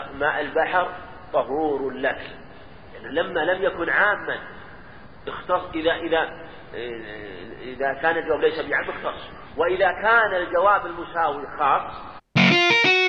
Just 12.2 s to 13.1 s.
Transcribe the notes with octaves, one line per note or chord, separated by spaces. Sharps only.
F#3 A#3
F4
A#4
F#4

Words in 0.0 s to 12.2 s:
ماء البحر طهور لك. يعني لما لم يكن عاما اختص إذا إذا إذا كان الجواب ليس بعام اختص. وإذا كان الجواب المساوي خاص